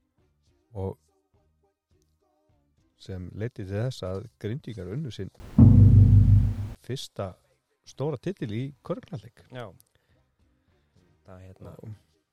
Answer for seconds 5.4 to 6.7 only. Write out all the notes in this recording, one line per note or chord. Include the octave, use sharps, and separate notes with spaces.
G#1 G2 B2 A3